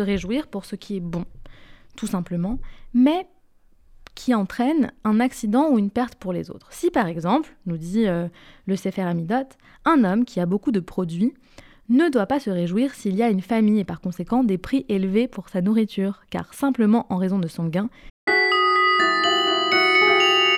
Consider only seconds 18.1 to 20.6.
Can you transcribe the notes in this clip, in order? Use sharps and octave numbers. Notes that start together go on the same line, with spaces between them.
F#4 G#4 B6
D#6
B6
E4 F#4 A6
F4 G4 F#7
E4 F#4 F#7
E4 F#4 C#7
C#7
G#4
F4 G4
F7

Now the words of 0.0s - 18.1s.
réjouir pour ce qui est bon, tout simplement, mais qui entraîne un accident ou une perte pour les autres. Si par exemple, nous dit euh, le Sefer Amidot, un homme qui a beaucoup de produits ne doit pas se réjouir s'il y a une famille et par conséquent des prix élevés pour sa nourriture, car simplement en raison de son gain,